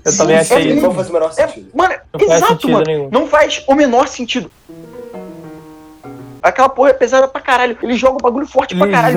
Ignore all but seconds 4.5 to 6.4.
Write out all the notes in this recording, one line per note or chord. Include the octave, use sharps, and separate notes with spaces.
E3
A#3
B3
A#3
F#3 A#4 D#5 F#5 A#5 C#6
E3
D#3
D#3
B2 C#4 G#4 B4 F#5
B2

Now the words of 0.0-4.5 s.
Eu também sim, achei é isso. Não faz o menor É, sentido. mano, Não faz exato, sentido mano. nenhum. Não faz o menor sentido.